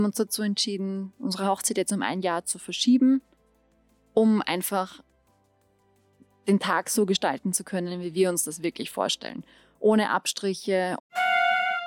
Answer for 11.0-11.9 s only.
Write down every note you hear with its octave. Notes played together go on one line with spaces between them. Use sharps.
F5 F#5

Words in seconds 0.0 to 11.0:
haben uns dazu entschieden, unsere Hochzeit jetzt um ein Jahr zu verschieben, um einfach den Tag so gestalten zu können, wie wir uns das wirklich vorstellen. Ohne Abstriche,